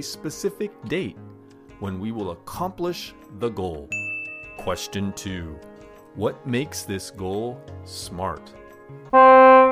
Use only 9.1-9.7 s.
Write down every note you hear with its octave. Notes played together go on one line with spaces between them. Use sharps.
C4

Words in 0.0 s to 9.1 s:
specific date when we will accomplish the goal. Question 2 What makes this goal SMART?